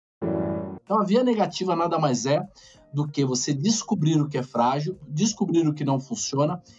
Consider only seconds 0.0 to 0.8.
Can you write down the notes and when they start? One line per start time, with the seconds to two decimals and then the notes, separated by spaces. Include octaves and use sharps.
0.22 F#2 A2 E3 G3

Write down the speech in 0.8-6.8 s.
Então a via negativa nada mais é do que você descobrir o que é frágil, descobrir o que não funciona